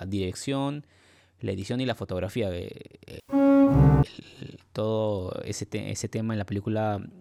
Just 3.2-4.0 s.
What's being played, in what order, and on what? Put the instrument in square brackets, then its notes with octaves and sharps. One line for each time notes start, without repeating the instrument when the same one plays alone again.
[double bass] C#4
C2 D3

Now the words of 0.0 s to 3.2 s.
dirección, la edición y la fotografía.